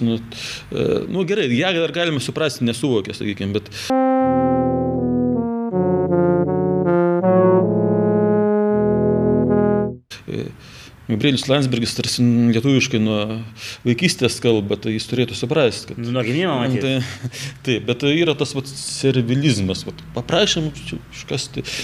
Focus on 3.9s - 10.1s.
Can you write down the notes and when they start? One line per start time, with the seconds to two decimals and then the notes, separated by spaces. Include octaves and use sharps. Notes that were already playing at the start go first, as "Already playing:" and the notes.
Already playing: C4
4.22 E2 B2
4.96 B3
5.34 A#3
5.71 F#2 D3 F3 F#3
6.08 F3
6.47 F#3
6.84 F3
7.21 A2 F3 F#3
7.59 G#3
8.72 E2 B2
9.46 G#3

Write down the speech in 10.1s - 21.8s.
e, Gabrielius Landsbergis tarsi lietuviškai nuo vaikystės kalba, tai jis turėtų suprasti, kad... Nuo gimimo matyti. Tai, taip, bet tai yra tas vat, servilizmas, vat, paprašėm kažkas, tai,